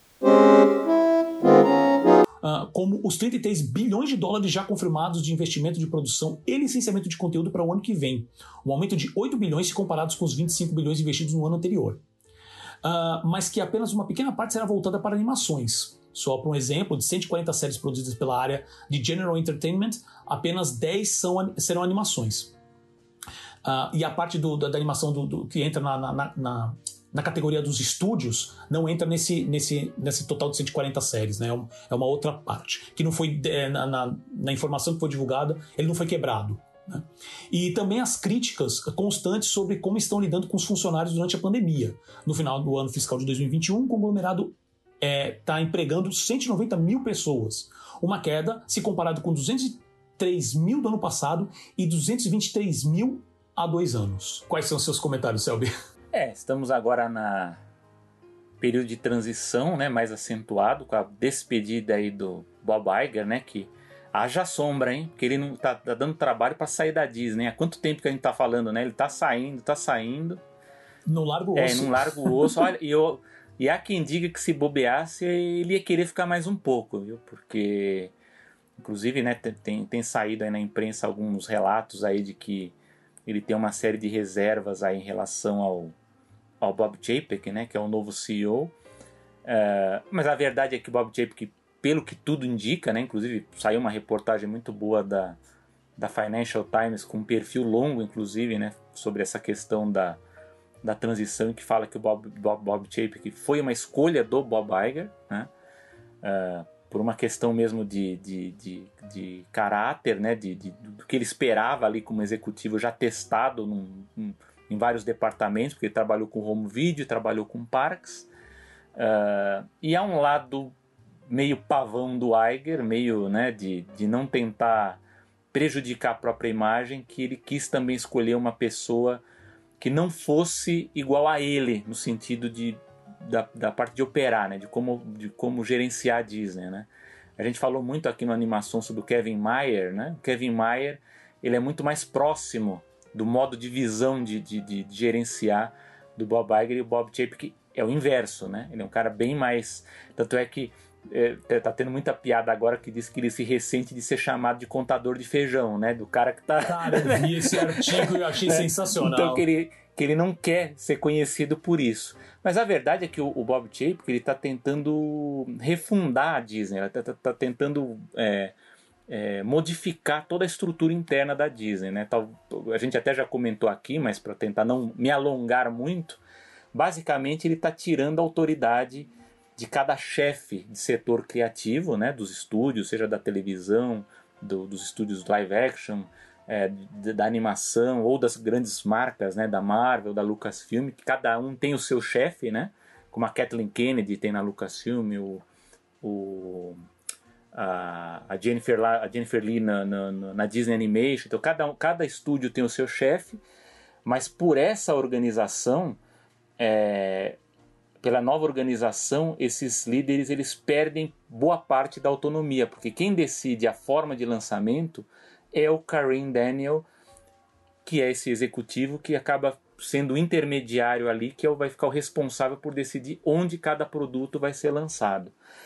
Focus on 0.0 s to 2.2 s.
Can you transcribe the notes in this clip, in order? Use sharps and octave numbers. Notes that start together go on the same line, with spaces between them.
G#3 C4 C#4 G4 C5
E4
D#3 G#3 B3 C4 F4
C#4 A#5
F#3 B3 D#4 F4 G#4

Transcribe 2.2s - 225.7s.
uh, como os 33 bilhões de dólares já confirmados de investimento de produção e licenciamento de conteúdo para o ano que vem, um aumento de 8 bilhões se comparados com os 25 bilhões investidos no ano anterior uh, mas que apenas uma pequena parte será voltada para animações. Só para um exemplo, de 140 séries produzidas pela área de General Entertainment, apenas 10 são, serão animações. Uh, e a parte do, da, da, animação do, do, que entra na, na, na, na, categoria dos estúdios não entra nesse, nesse, nesse total de 140 séries, né? É, é uma outra parte. Que não foi, é, na, na, informação que foi divulgada, ele não foi quebrado. Né? E também as críticas constantes sobre como estão lidando com os funcionários durante a pandemia. No final do ano fiscal de 2021, o conglomerado está é, tá empregando 190 mil pessoas, uma queda se comparado com 203 mil do ano passado e 223 mil há dois anos. Quais são os seus comentários, Selby? É, estamos agora na período de transição, né, mais acentuado com a despedida aí do Bob Iger, né, que haja sombra, hein? Porque ele não tá, tá dando trabalho para sair da Disney. Há quanto tempo que a gente tá falando, né? Ele tá saindo, tá saindo. No largo osso. É, no largo osso. Olha, e eu e há quem diga que se bobeasse, ele ia querer ficar mais um pouco, viu? Porque, inclusive, né, tem, tem saído aí na imprensa alguns relatos aí de que ele tem uma série de reservas aí em relação ao, ao Bob Chapek, né, que é o novo CEO. Uh, é, mas a verdade é que o Bob Chapek, pelo que tudo indica, né, inclusive saiu uma reportagem muito boa da, da Financial Times com um perfil longo, inclusive, né, sobre essa questão da, da transição que fala que o Bob, Bob, Bob Chapek foi uma escolha do Bob Iger, né? Uh, por uma questão mesmo de, de, de, de caráter, né? De, de, do que ele esperava ali como executivo já testado num, num, em vários departamentos, porque ele trabalhou com home video, trabalhou com parques. Uh, e há um lado meio pavão do Iger, meio né, de, de não tentar prejudicar a própria imagem, que ele quis também escolher uma pessoa que não fosse igual a ele, no sentido de, da, da parte de operar, né? de, como, de como gerenciar a Disney. Né? A gente falou muito aqui no animação sobre o Kevin Mayer. Né? O Kevin Mayer ele é muito mais próximo do modo de visão de, de, de, gerenciar do Bob Iger e o Bob Chapek é o inverso, né? Ele é um cara bem mais. Tanto é que é, tá tendo muita piada agora que diz que ele se ressente de ser chamado de contador de feijão, né? Do cara que tá. Cara, eu vi esse artigo e eu achei é. sensacional. Então que ele, que ele não quer ser conhecido por isso. Mas a verdade é que o, o Bob Chapek ele tá tentando refundar a Disney, ele tá, tá, tá tentando é, é, modificar toda a estrutura interna da Disney, né? a gente até já comentou aqui, mas para tentar não me alongar muito, basicamente ele está tirando a autoridade de cada chefe de setor criativo, né, dos estúdios, seja da televisão, do, dos estúdios live action, é, da animação ou das grandes marcas, né, da Marvel, da Lucasfilm, que cada um tem o seu chefe, né, como a Kathleen Kennedy tem na Lucasfilm, o, o a, a, Jennifer, a Jennifer Lee na, na, na, Disney Animation, então cada, cada estúdio tem o seu chefe, mas por essa organização é, pela nova organização, esses líderes eles perdem boa parte da autonomia, porque quem decide a forma de lançamento é o Karim Daniel, que é esse executivo que acaba sendo o intermediário ali, que é vai ficar o responsável por decidir onde cada produto vai ser lançado.